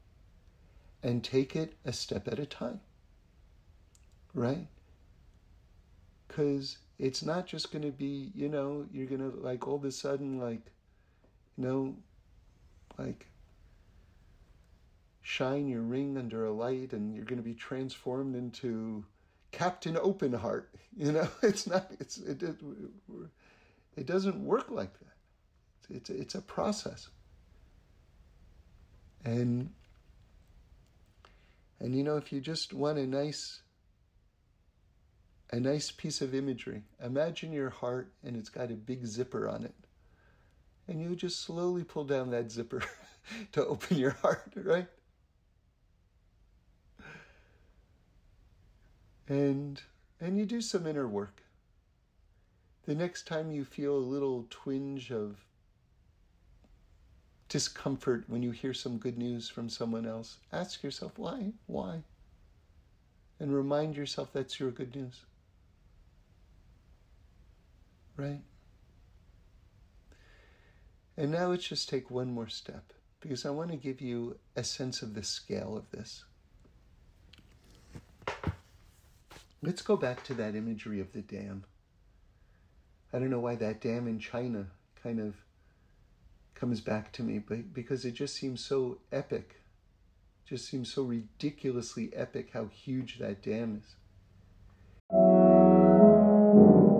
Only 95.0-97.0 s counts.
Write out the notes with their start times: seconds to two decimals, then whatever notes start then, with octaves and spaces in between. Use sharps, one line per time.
95.13 E2 F#3 E5
96.00 G#3
96.54 F#2 B2 D3 D#3 F3 G3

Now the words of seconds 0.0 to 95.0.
and take it a step at a time. Right? Because it's not just going to be, you know, you're going to like all of a sudden, like, you know, like shine your ring under a light and you're going to be transformed into Captain open heart You know, it's not, it's, it, it, it doesn't work like that. It's, it's a process. And, and you know, if you just want a nice, a nice piece of imagery, imagine your heart and it's got a big zipper on it. And you just slowly pull down that zipper to open your heart, right? And and you do some inner work. The next time you feel a little twinge of discomfort when you hear some good news from someone else, ask yourself why? Why? And remind yourself that's your good news. Right? And now let's just take one more step because I want to give you a sense of the scale of this. Let's go back to that imagery of the dam. I don't know why that dam in China kind of comes back to me, because it just seems so epic. Just seems so ridiculously epic how huge that dam is.